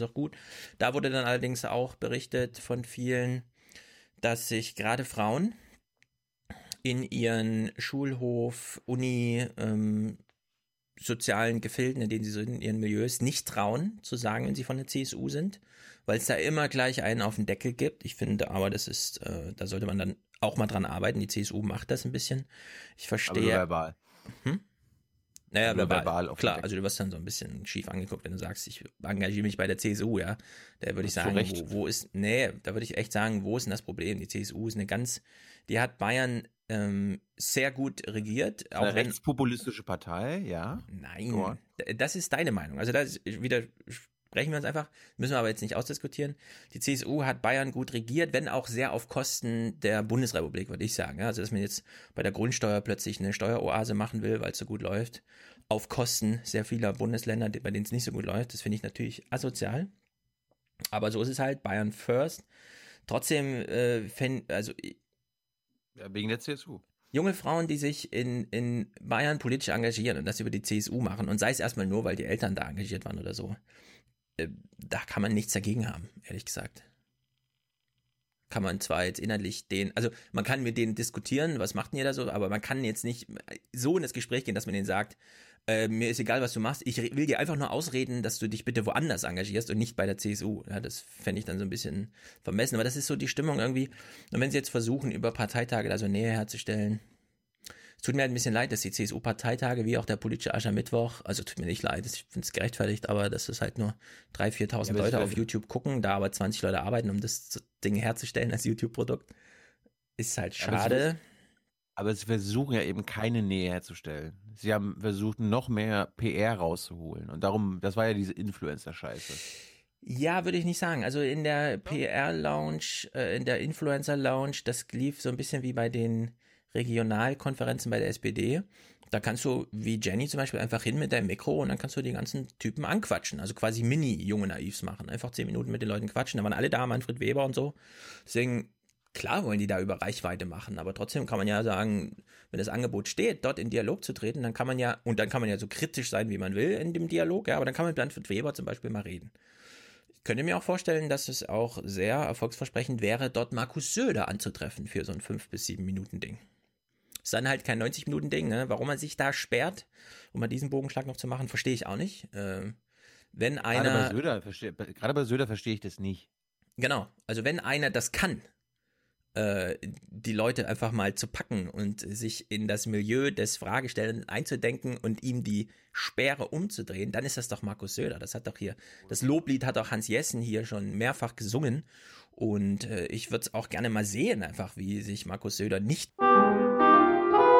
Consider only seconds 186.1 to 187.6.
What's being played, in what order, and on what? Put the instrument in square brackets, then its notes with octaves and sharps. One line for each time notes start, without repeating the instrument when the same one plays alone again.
[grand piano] B3 [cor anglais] G4
[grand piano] G#3
B3
[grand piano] D#4 [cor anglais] G4
[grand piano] F4
G4
G4
[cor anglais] G#4
[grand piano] F4 [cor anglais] B4